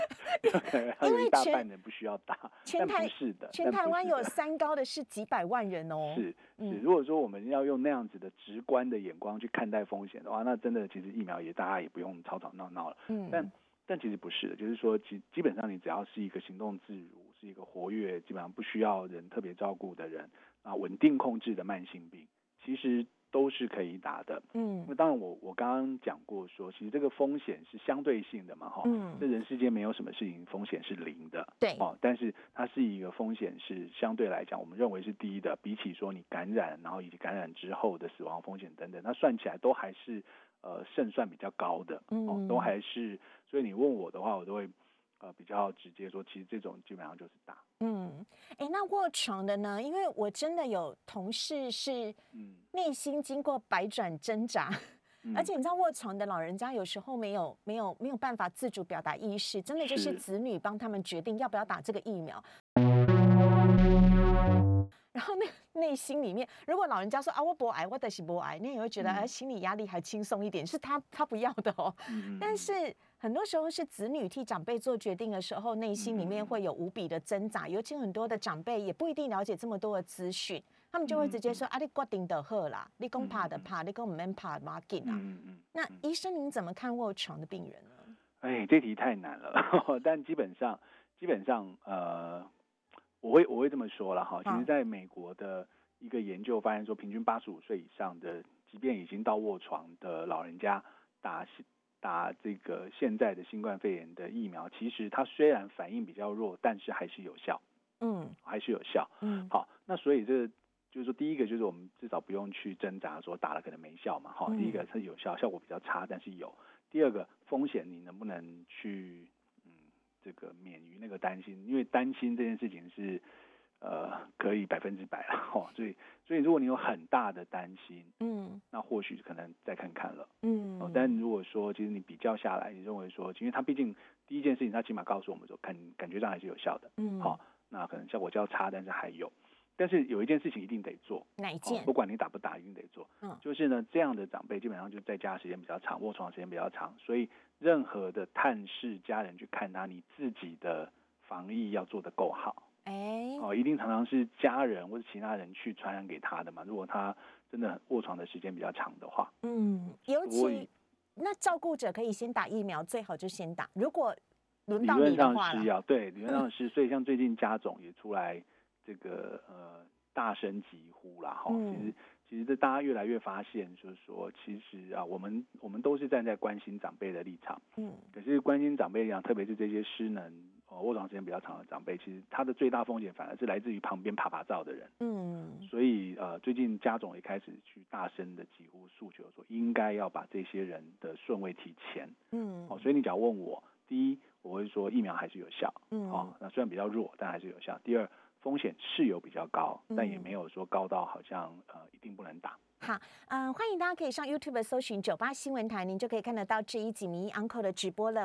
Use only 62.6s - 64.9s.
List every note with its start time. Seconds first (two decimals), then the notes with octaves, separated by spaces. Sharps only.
62.76 B2
63.08 A#2 F#3
63.77 D#1 F#3
64.47 G2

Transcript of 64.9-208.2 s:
然后那内心里面，如果老人家说啊我不癌，我的是不癌，那也会觉得哎心理压力还轻松一点，是他他不要的哦。但是很多时候是子女替长辈做决定的时候，内心里面会有无比的挣扎。尤其很多的长辈也不一定了解这么多的资讯，他们就会直接说啊你决定的好啦，你讲怕的怕，你讲唔免怕马紧啊。那医生您怎么看卧床的病人呢？哎，这题太难了，但基本上基本上呃。我会我会这么说了哈，其实在美国的一个研究发现说，平均八十五岁以上的，即便已经到卧床的老人家打打这个现在的新冠肺炎的疫苗，其实它虽然反应比较弱，但是还是有效，嗯，还是有效，嗯，好，那所以这就是说，第一个就是我们至少不用去挣扎说打了可能没效嘛，好，第一个是有效，效果比较差，但是有，第二个风险你能不能去嗯？这个免于那个担心，因为担心这件事情是呃可以百分之百了哈， 所以所以如果你有很大的担心，嗯，那或许可能再看看了，嗯，但如果说其实你比较下来，你认为说，因为它毕竟第一件事情，它起码告诉我们说，感感觉上还是有效的，嗯，好，那可能效果较差，但是还有。但是有一件事情一定得做，哪一件？不管你打不打，一定得做。嗯，就是呢，这样的长辈基本上就在家时间比较长，卧床时间比较长，所以任何的探视家人去看他，你自己的防疫要做得够好。哎，哦，一定常常是家人或者其他人去传染给他的嘛。如果他真的卧床的时间比较长的话，嗯，尤其那照顾者可以先打疫苗，最好就先打。如果轮到你的话，是要对，理论上是。所以像最近家总也出来。这个呃，大声疾呼啦，哈，其实其实这大家越来越发现，就是说，其实啊，我们我们都是站在关心长辈的立场，嗯，可是关心长辈立场，特别是这些失能、哦卧床时间比较长的长辈，其实他的最大风险反而是来自于旁边爬爬照的人，嗯，所以呃，最近家总也开始去大声的几乎诉求，说应该要把这些人的顺位提前，嗯，哦，所以你只要问我，第一，我会说疫苗还是有效，嗯，哦，那虽然比较弱，但还是有效。第二。风险是有比较高，但也没有说高到好像呃一定不能打。好，嗯，欢迎大家可以上 YouTube 搜寻九八新闻台，您就可以看得到这一集《迷 Uncle》的直播了。